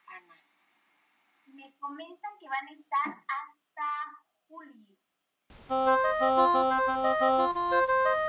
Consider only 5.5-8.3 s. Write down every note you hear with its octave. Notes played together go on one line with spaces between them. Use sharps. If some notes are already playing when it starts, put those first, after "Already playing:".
C4
C5
D#5
C4
F4
C4
C5
C4
D#5
C4
F4
F4
C5
C5
D#5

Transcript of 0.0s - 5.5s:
Ana? Me comentan que van a estar hasta julio.